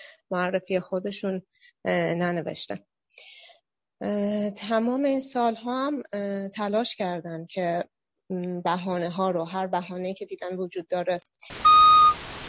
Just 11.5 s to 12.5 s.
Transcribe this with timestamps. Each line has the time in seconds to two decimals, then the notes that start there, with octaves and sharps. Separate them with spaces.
11.65 D#6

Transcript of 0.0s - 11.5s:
معرفی خودشون ننوشتن. تمام این سالها هم تلاش کردن که بهانه ها رو هر بهانه که دیدن وجود داره